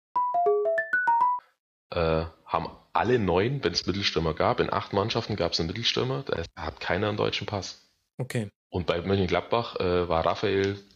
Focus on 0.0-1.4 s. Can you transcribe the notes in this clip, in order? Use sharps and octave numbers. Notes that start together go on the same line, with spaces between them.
B5
F5
G#4
E5
A6
F#6
A#5
B5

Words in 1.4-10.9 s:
äh, haben alle neun, wenn es Mittelstürmer gab, in acht Mannschaften gab es einen Mittelstürmer, da hat keiner einen deutschen Pass. Okay. Und bei Mönchengladbach äh, war Raphael